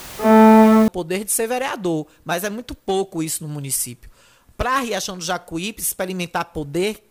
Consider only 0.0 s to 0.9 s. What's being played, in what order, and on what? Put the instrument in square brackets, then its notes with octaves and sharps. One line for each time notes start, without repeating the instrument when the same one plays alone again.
[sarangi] A3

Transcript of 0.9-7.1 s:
poder de ser vereador, mas é muito pouco isso no município. Para Riachão do Jacuípe, experimentar poder